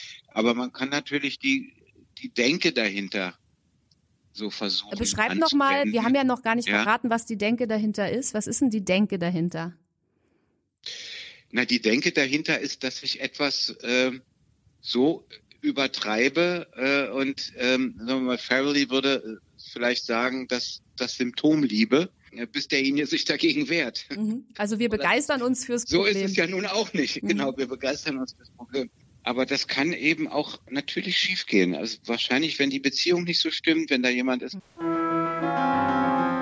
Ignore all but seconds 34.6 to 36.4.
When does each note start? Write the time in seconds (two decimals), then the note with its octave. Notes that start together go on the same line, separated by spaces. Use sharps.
34.80 E3 E4
34.95 E3
35.10 E3
35.26 E3
35.42 C#4 F4
35.57 C4
35.73 G2
35.88 C4
36.04 F3
36.18 F3